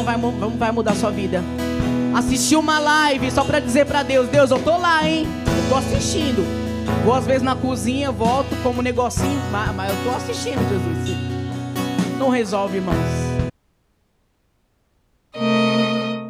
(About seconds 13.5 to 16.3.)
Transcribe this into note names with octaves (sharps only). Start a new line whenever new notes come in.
C3 A3 A#4 D#5 D#6